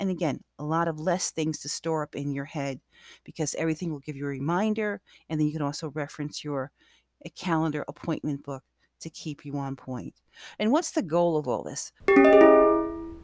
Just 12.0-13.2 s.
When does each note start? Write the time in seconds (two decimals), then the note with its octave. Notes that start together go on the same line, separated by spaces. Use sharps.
12.08 G4
12.16 C#4
12.25 D#5
12.33 G#4
12.41 E4